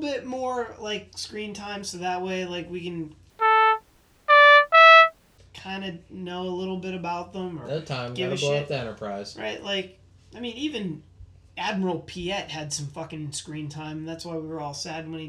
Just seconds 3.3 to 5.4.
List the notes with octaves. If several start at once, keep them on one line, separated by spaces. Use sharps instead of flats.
A4
D5
E5